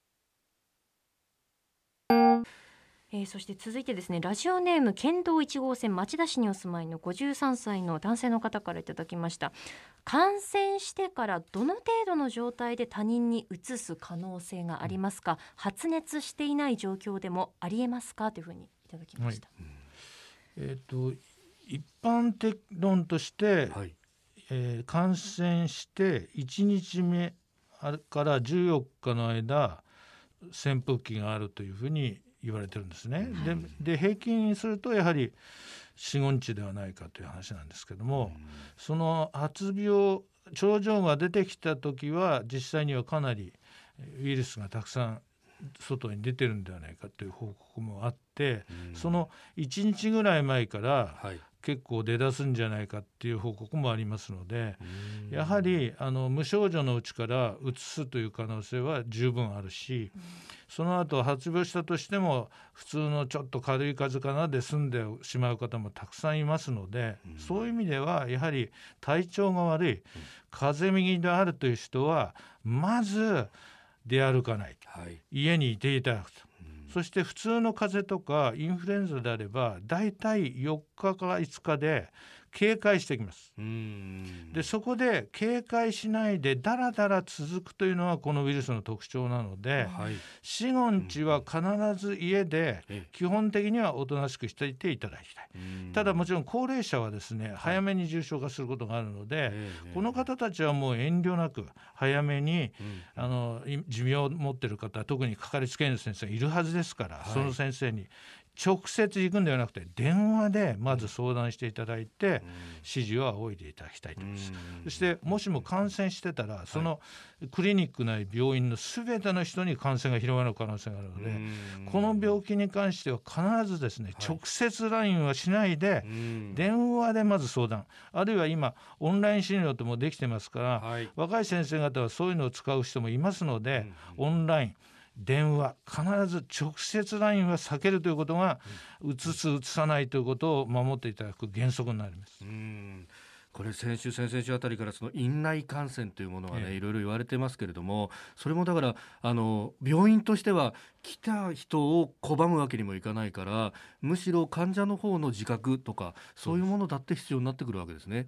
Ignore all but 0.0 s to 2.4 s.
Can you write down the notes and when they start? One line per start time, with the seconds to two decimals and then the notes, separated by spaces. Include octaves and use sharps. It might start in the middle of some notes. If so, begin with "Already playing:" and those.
2.10 A#3 G5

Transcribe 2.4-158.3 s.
えー、そして続いてですねラジオネーム県道1号線町田市にお住まいの53歳の男性の方からいただきました。感染してからどの程度の状態で他人に移す可能性がありますか、発熱していない状況でもありえますか？というふうにいただきました、はい、えっ、ー、と一般的論として、はい、えー、感染して1日目 から14日の間 潜伏期があるというふうに言われてるんですね。でで平均するとやはり 45日ではないかという話なんですけども、その発病症状が出てきた時は実際にはかなりウイルスがたくさん 外に出てるんではないかという報告もあって、その1日ぐらい前から 結構出だすんじゃないかっていう報告もありますのでやはりあの無症状のうちからうつすという可能性は十分あるしその後発病したとしても普通のちょっと軽い風邪かなで済んでしまう方もたくさんいますのでそういう意味ではやはり体調が悪い風邪右であるという人はまず出歩かない、はい、家にいていただくと。そして普通の風邪とかインフルエンザであれば大体4日から5日で 警戒してきます。でそこで警戒しないでだらだら続くというのはこのウイルスの特徴なので、はい、死後日は必ず家で基本的にはおとなしくしていていただきたい。ただもちろん高齢者はですね早めに重症化することがあるので、この方たちはもう遠慮なく早めに、あの寿命を持ってる方特にかかりつけ医の先生いるはずですから、はい、その先生に直接行くんではなくて電話でまず相談していただいて指示を仰いでいただきたいと思います。そしてもしも感染してたらそのクリニック内病院の全ての人に感染が広がる可能性があるので この病気に関しては必ずですね直接 LINE はしないで 電話でまず相談。あるいは今オンライン診療ともできてますから若い先生方はそういうのを使う人もいますのでオンライン 電話必ず直接 LINE は避けるということが、うつすうつさないということを守っていただく原則になります。うん。これ先週先々週あたりからその院内感染というものがね、いろいろ言われてますけれどもそれもだからあの病院としては来た人を拒むわけにもいかないからむしろ患者の方の自覚とかそういうものだって必要になってくるわけですね。